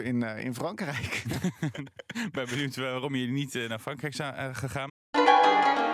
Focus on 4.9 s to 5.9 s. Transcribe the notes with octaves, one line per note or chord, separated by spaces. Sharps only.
D4 F4 B4
B4 C#5 G5 G#5
D3 G3 D4 G#4
C#3 C#4
A#3 D#4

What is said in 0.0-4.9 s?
in, in Frankrijk. Ik ben benieuwd waarom je niet naar Frankrijk zijn gegaan.